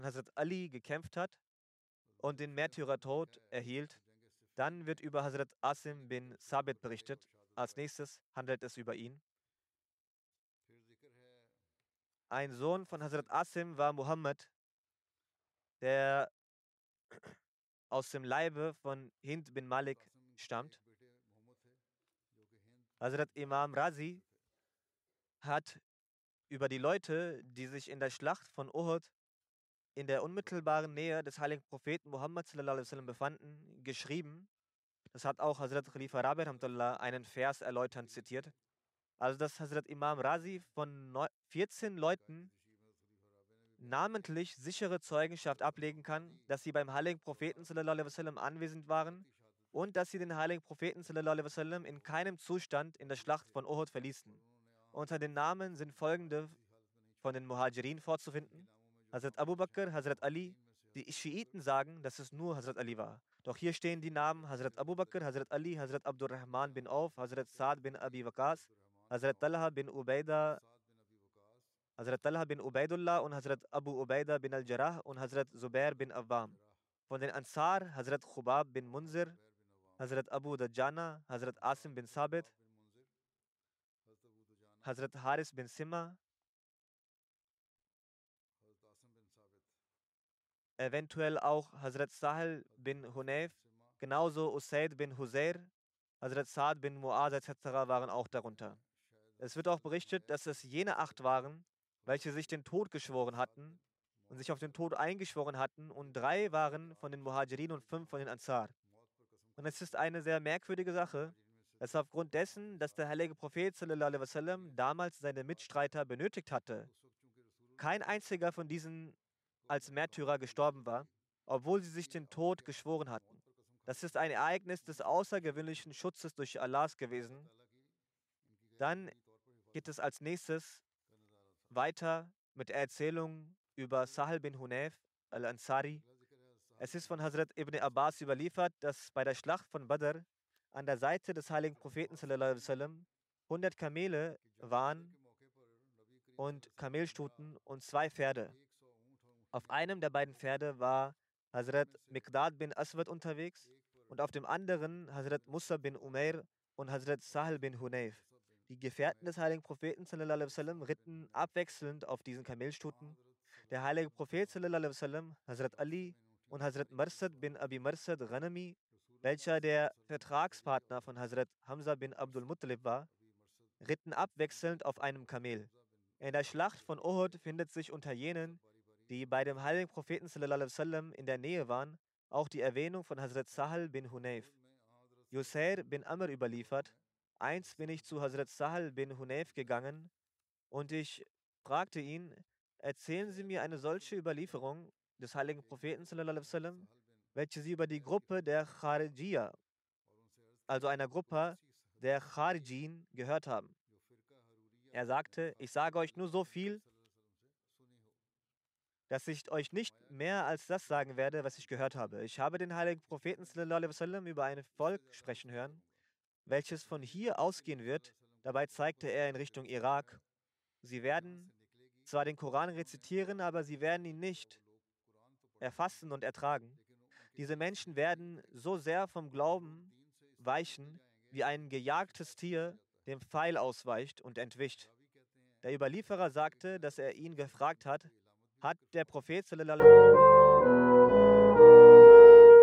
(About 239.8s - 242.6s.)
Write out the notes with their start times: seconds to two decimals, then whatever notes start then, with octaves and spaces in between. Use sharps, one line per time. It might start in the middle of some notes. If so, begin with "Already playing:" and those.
Already playing: G2 D3 F#3 A#4
240.11 D2 D3 G3 C5
240.59 E2 B2 F#3 B4
241.06 A1 A2 E3 G#3 B4
241.53 B1 B2 G3 A#4
242.01 A1 A2 F#3